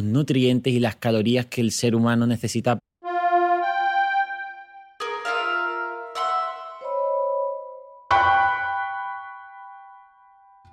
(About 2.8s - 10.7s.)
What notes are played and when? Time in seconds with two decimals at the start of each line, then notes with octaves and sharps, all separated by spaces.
3.04 F4
3.62 G5
5.00 G#4 A#4
5.25 F4 A#4 E5 F5
6.15 E5 F#5 B5 C6
6.81 C5 C#5 D#5 B5
8.11 G5 B5 C#6 F#6